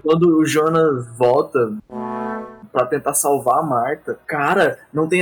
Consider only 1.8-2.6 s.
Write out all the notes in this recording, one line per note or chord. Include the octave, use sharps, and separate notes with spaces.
B2 A3